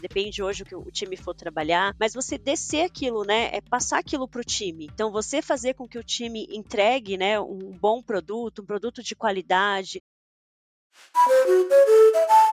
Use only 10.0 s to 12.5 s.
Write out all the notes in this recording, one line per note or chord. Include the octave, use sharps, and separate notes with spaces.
B5
C5
F#4
C#5
A4
E5
A5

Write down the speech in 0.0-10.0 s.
depende hoje o que o time for trabalhar, mas você descer aquilo, né, é passar aquilo pro time. Então, você fazer com que o time entregue, né, um bom produto, um produto de qualidade,